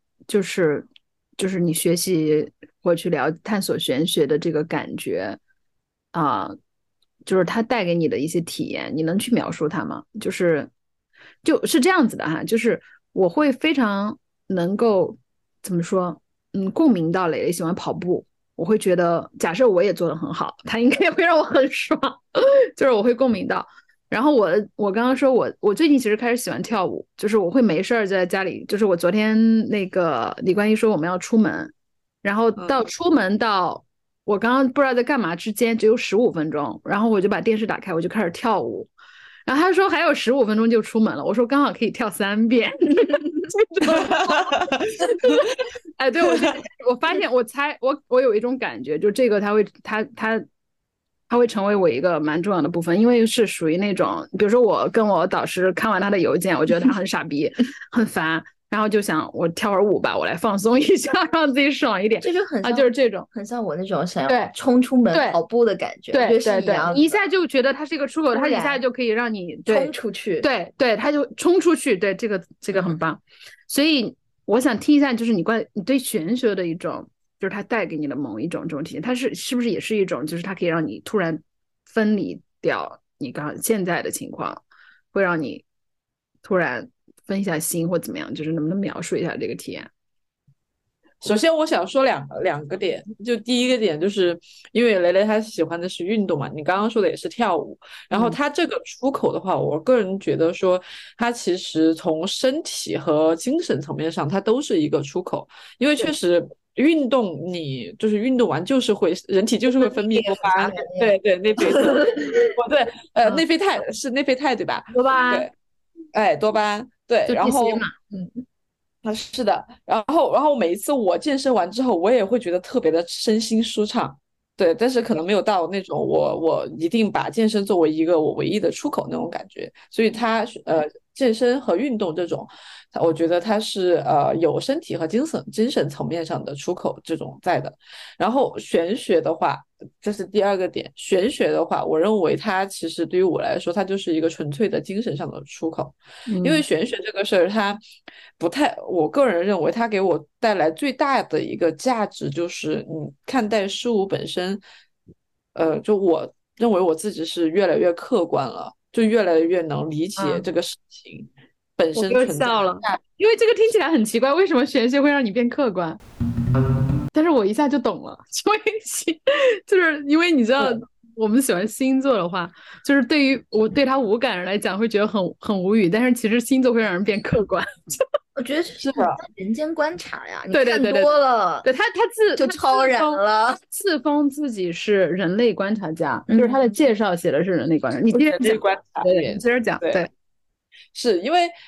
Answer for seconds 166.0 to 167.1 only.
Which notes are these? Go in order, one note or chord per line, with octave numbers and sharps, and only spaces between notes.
A#2
A#2
B2
C3
C3
C#3
D3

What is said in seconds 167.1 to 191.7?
但是我一下就懂了，就是因为你知道，我们喜欢星座的话，就是对于我对他无感人来讲，会觉得很很无语。但是其实星座会让人变客观，我觉得这是的人间观察呀，你看对对对对多了，对他他自就超然了。自封自己是人类观察家，嗯就是他的介绍写的是人类观察。你接着讲，观察对，接着讲，对对，是因为